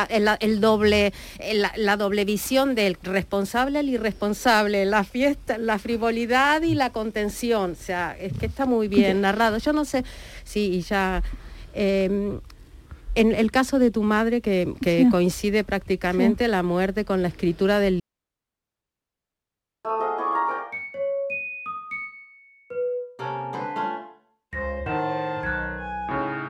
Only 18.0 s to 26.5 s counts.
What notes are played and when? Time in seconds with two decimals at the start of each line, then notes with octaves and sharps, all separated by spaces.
19.85 A3 D#6
19.99 G#4 D#5 F5 F#5
20.18 E4 G#4 D5 C#6
20.32 F5 A#5
20.47 A#4 D5 G5
20.72 C#7
20.94 C#5
21.30 D#7
21.66 D#6
21.91 C#7
22.70 B4
23.19 C3 A#3 C#4 A4
23.53 D3 A4 B4 C5
23.76 A3 C#4 F4
24.53 C#2 C5 A#6
24.86 A2 D#3 C5 F#5 A5 E7
25.43 B1 F#6 G#6
25.78 G#5
26.08 A2 C#3 D#4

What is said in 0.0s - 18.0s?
el, doble, la, doble visión del responsable al irresponsable, la fiesta, la frivolidad y la contención. O sea, es que está muy bien narrado. Yo no sé si ya. Em, en el caso de tu madre, que, coincide prácticamente la muerte con la escritura del